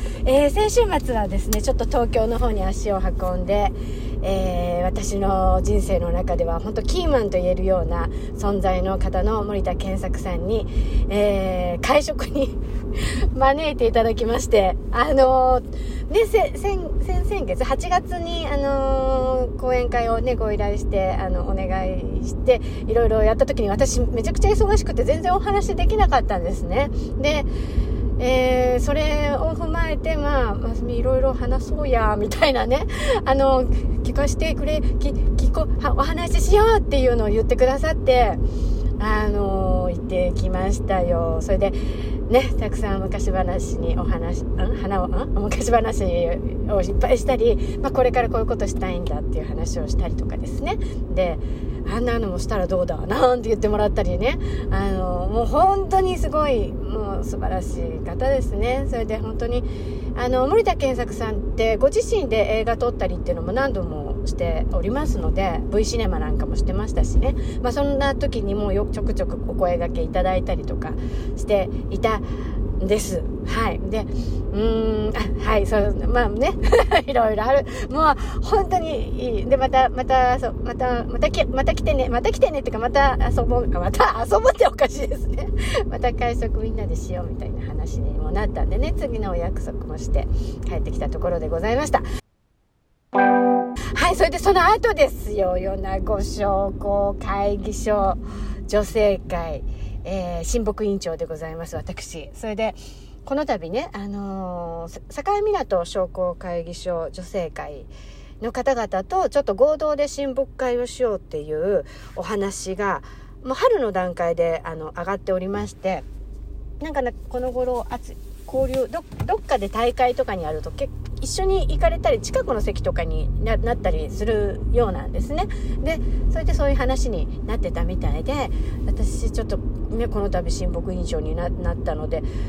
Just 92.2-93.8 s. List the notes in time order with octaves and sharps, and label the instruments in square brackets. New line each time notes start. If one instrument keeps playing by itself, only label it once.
[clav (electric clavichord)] G3 G5 [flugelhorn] B3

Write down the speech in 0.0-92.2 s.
えー先週末はですね、ちょっと東京の方に足を運んで、えー私の人生の中では本当キーマンと言えるような存在の方の森田健作さんに、えー会食に招いていただきまして、あのーね、せ先 先月、8月に、あのー講演会をね、ご依頼して、あの、お願いして、いろいろやった時に私めちゃくちゃ忙しくて全然お話できなかったんですね。で、えーそれを踏まえて、まあ、ますみいろいろ話そうや、みたいなね、あの、聞かせてくれ、き聞こ、はお話ししようっていうのを言ってくださって、あの行ってきましたよ。それで、ね、たくさん昔話にお話、ん？花を、ん？昔話をいっぱいしたり、まあ、これからこういうことしたいんだっていう話をしたりとかですね。で、あんなのもしたらどうだなんて言ってもらったりね。あの、もう本当にすごい、もう素晴らしい方ですね。それで本当に、あの、森田健作さんってご自身で映画撮ったりっていうのも何度もしておりますので、V シネマなんかもしてましたしね。まあそんな時にもよちょくちょくお声掛けいただいたりとかしていたです。はい。で、うーん、はい、そう、まあね、いろいろある。もう、本当にいい。で、また、また、そう、また、また、また来てね、また来てねってか、また遊ぼうか、また遊ぼうっておかしいですね。また会食みんなでしようみたいな話にもなったんでね、次のお約束もして帰ってきたところでございました。